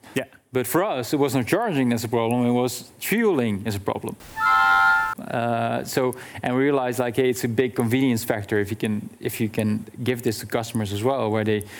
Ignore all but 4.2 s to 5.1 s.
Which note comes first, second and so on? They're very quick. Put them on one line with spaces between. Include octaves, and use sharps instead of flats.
A5 E6 F6 C6 G5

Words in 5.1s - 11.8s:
Uh, so, and we realized like, hey, it's a big convenience factor if you can if you can give this to customers as well, where they